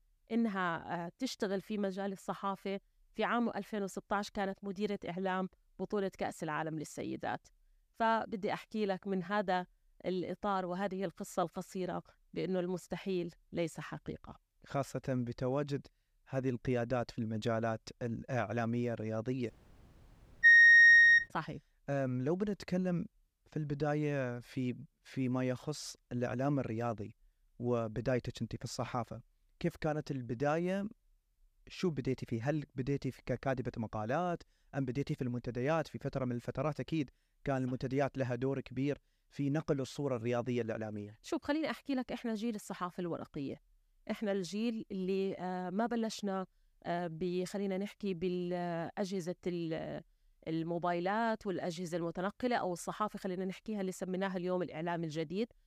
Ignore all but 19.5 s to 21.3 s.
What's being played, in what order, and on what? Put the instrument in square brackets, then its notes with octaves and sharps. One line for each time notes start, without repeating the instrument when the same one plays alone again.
[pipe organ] A#6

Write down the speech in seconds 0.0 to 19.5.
إنها آه، تشتغل في مجال الصحافة في عام 2016 كانت مديرة إعلام بطولة كأس العالم للسيدات. فبدي أحكي لك من هذا الإطار وهذه القصة القصيرة بأنه المستحيل ليس حقيقة. خاصة بتواجد هذه القيادات في المجالات الإعلامية الرياضية.